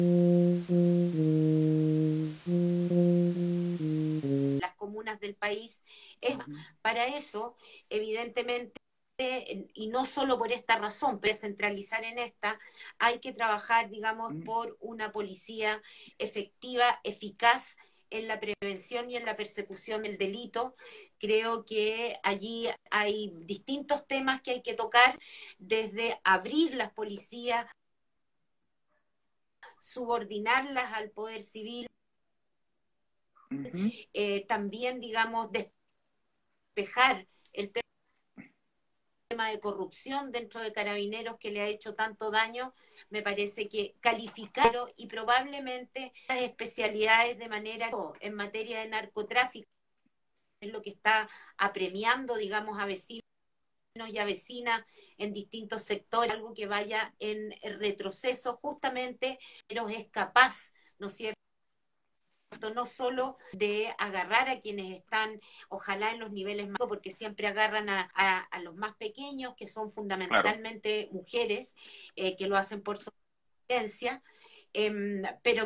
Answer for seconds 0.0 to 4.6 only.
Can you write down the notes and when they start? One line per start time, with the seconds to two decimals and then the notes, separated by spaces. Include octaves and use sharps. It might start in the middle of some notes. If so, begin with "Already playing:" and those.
Already playing: F3
0.69 F3
1.14 D#3
2.47 F3
2.90 F3
3.35 F3
3.79 D#3
4.23 C#3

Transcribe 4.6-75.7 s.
las comunas del país, es para eso, evidentemente, y no solo por esta razón, pero centralizar en esta, hay que trabajar, digamos, mm. por una policía efectiva, eficaz en la prevención y en la persecución del delito. Creo que allí hay distintos temas que hay que tocar, desde abrir las policías, subordinarlas al poder civil, eh, también, digamos, despejar el tema tema de corrupción dentro de carabineros que le ha hecho tanto daño, me parece que calificarlo y probablemente las especialidades de manera en materia de narcotráfico es lo que está apremiando, digamos, a vecinos y a vecinas en distintos sectores, algo que vaya en retroceso justamente, pero es capaz, ¿no es cierto? No solo de agarrar a quienes están, ojalá en los niveles más, porque siempre agarran a, los más pequeños, que son fundamentalmente mujeres, eh, que lo hacen por sobrevivencia, em, pero